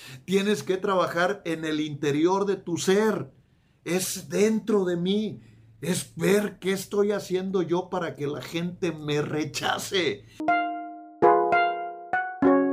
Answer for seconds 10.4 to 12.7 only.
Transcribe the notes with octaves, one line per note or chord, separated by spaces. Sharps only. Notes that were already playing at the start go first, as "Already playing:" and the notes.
Already playing: D#4
F5
F4 G#4 B4
F5
F#5
C#4 F#4 C#5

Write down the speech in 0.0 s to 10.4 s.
Tienes que trabajar en el interior de tu ser. Es dentro de mí es ver qué estoy haciendo yo para que la gente me rechace.